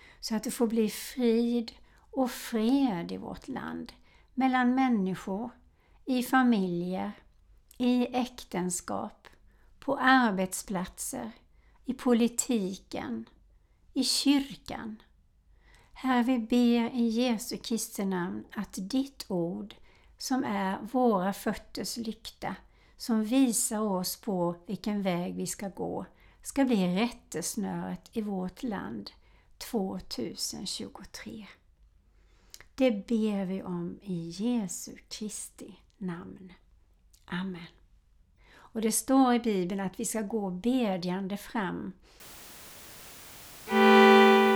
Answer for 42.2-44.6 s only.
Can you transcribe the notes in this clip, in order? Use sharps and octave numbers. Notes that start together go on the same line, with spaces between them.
A3 G4 B4